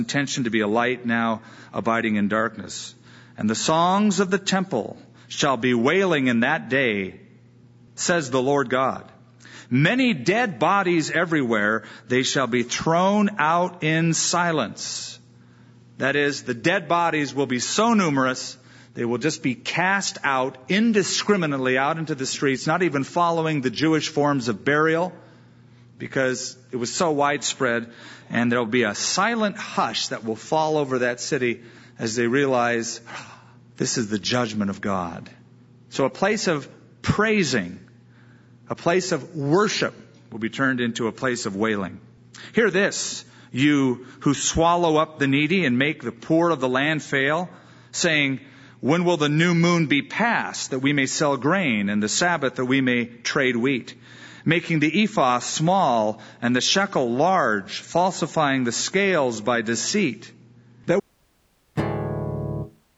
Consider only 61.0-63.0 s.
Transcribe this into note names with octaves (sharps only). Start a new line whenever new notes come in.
D2 A2 E3 G#3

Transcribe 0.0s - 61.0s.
intention to be a light, now abiding in darkness. And the songs of the temple shall be wailing in that day, says the Lord God. Many dead bodies everywhere, they shall be thrown out in silence. That is, the dead bodies will be so numerous they will just be cast out indiscriminately out into the streets, not even following the Jewish forms of burial, because it was so widespread. And there will be a silent hush that will fall over that city as they realize ah, this is the judgment of God. So a place of praising, a place of worship will be turned into a place of wailing. Hear this, you who swallow up the needy and make the poor of the land fail, saying, when will the new moon be passed that we may sell grain and the Sabbath that we may trade wheat? Making the ephah small and the shekel large, falsifying the scales by deceit, that